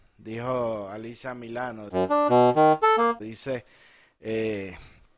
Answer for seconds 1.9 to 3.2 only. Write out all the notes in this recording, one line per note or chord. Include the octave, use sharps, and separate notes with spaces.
F#2
D4
B2
D#3
A4
A#3